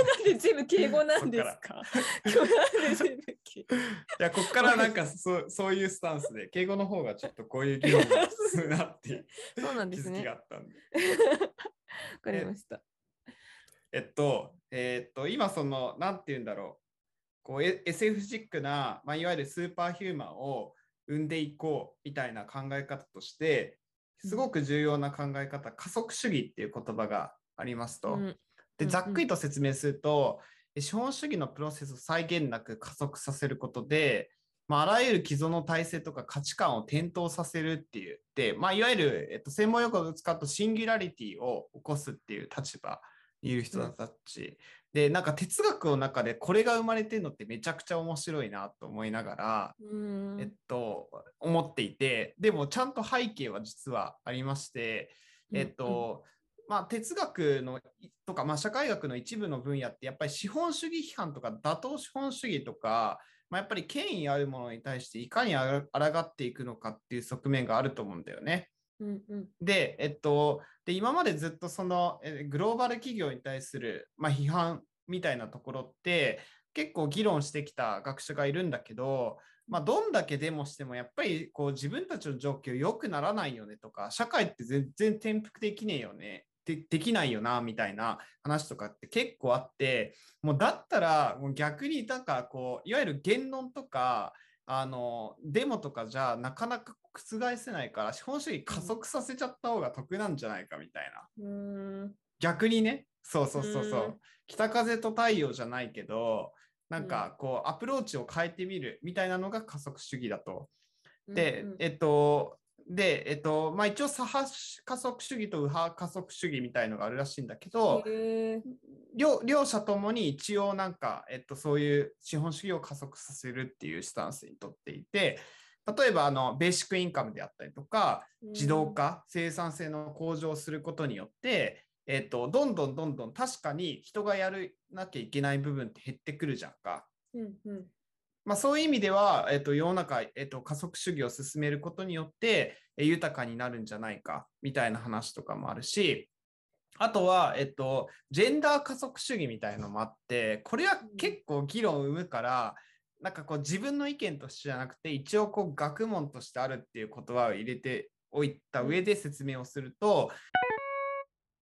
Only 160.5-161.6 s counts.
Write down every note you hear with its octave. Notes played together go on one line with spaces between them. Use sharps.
F#5
B4
A4
C#5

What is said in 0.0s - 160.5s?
なんで全部敬語なんですか？今日なんで全部敬語？いや、こっからなんかそうそういうスタンスで、敬語の方がちょっとこういう議論が進むなっていうそうなん気づきですね。わがあったんで。かりました。えっと、えっと、今その、なんて言うんだろう。こう、え SF チックな、まあ、いわゆるスーパーヒューマンを 生んでいこうみたいな考え方として、すごく重要な考え方、加速主義っていう言葉がありますと。うんで、うんざっくりと説明すると、資本主義のプロセスを際限なく加速させることで、まあ、あらゆる既存の体制とか価値観を転倒させるって言って、まあ、いわゆる、えっと、専門用語を使うとシンギュラリティを起こすっていう立場にいる人たち。うん、で、なんか哲学の中でこれが生まれてるのってめちゃくちゃ面白いなと思いながら、うん、えっと、思っていて、でもちゃんと背景は実はありまして、えっと、うんまあ、哲学のとか、まあ、社会学の一部の分野ってやっぱり資本主義批判とか打倒資本主義とか、まあ、やっぱり権威あるものに対していかに抗っていくのかっていう側面があると思うんだよね。うんうん、で、えっと、で今までずっとそのグローバル企業に対する、まあ、批判みたいなところって結構議論してきた学者がいるんだけど、まあ、どんだけデモしてもやっぱりこう自分たちの状況良くならないよねとか社会って全然転覆できねえよねでできないよな、みたいな話とかって結構あって、もうだったら、もう逆になんかこう、いわゆる言論とか、あの、デモとかじゃなかなか覆せないから、資本主義加速させちゃった方が得なんじゃないかみたいな。逆にね、そうそうそうそう。北風と太陽じゃないけど、なんかこう、アプローチを変えてみるみたいなのが加速主義だと。で、えっと、で、えっと、まあ一応左派加速主義と右派加速主義みたいのがあるらしいんだけど、両両者ともに一応なんか、えっと、そういう資本主義を加速させるっていうスタンスにとっていて、例えば、あの、ベーシックインカムであったりとか、自動化、生産性の向上することによって、えっと、どんどんどんどん確かに人がやるなきゃいけない部分って減ってくるじゃんか。うんうんまあ、そういう意味では、えっと、世の中、えっと、加速主義を進めることによって、え豊かになるんじゃないか、みたいな話とかもあるし、あとは、えっと、ジェンダー加速主義みたいのもあって、これは結構議論を生むから、なんかこう自分の意見としてじゃなくて、一応こう学問としてあるっていう言葉を入れておいた上で説明をすると、